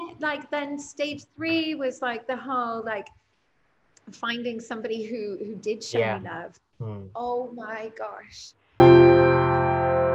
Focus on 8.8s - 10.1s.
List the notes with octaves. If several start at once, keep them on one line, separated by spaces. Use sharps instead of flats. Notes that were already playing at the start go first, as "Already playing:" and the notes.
Already playing: F2 C3 F3 G5